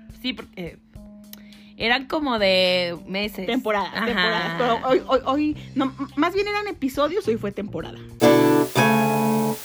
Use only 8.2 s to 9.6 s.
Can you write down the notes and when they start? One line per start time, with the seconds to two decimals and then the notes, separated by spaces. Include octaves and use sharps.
8.21 B2 D3 D4 E4 A4
8.75 D2 C#3 A3 A4 G#5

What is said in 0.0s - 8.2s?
Sí, porque eran como de meses. Temporadas, Ajá. temporadas. Pero hoy, hoy, hoy, no, más bien eran episodios, hoy fue temporada.